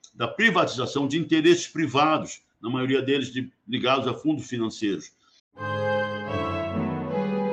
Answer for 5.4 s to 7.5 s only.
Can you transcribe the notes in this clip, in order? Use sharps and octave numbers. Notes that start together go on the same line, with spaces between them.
G#2 D3 G#4 C5 G6
F#2 D3 E4 C#5 E5
D#3 F#3 A3 B3
G3 G#4 B4